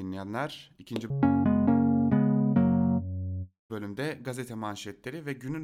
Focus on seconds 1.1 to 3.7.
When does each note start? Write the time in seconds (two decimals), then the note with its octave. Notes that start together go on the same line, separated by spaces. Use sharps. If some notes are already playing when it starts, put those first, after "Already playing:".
Already playing: C#3
1.23 F#2 A#3 C#4
1.46 G#3 B3
1.67 C#3 A#3 C#4
2.11 C#3 G#3 B3
2.56 F#2 F#3 A#3